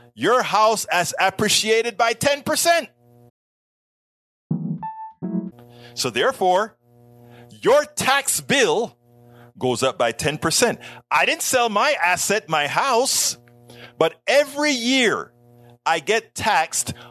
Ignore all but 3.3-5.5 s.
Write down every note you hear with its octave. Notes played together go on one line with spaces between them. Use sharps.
D#3 E3 F#3 A3 B3
A5
F3 F#3 G#3 A3 E4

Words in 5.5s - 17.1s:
So therefore, your tax bill goes up by 10%. I didn't sell my asset, my house, but every year I get taxed